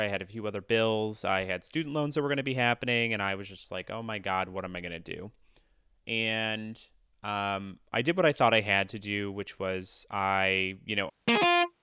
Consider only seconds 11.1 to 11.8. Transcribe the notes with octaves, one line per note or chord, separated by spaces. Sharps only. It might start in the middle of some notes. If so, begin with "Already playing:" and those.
A#3
G#4
F4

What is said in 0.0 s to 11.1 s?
I had a few other bills. I had student loans that were going to be happening and I was just like, "Oh my god, what am I going to do?" And um, I did what I thought I had to do, which was I, you know,